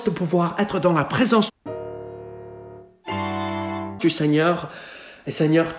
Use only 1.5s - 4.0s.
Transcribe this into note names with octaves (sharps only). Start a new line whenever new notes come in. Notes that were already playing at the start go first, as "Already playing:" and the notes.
D1 A#4 D#5
G2 G3 E4 F#4 A5 C6 C7 F7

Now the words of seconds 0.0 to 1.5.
de pouvoir être dans la présence